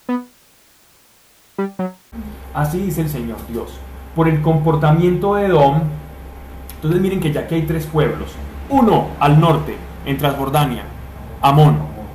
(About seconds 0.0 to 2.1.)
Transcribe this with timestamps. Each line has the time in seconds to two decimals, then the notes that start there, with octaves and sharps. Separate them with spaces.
0.09 B3
1.58 G3
1.79 F#3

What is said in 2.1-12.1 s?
Así dice el Señor Dios. Por el comportamiento de Edom, entonces miren que ya aquí hay tres pueblos. Uno al norte, en Transjordania, Amón.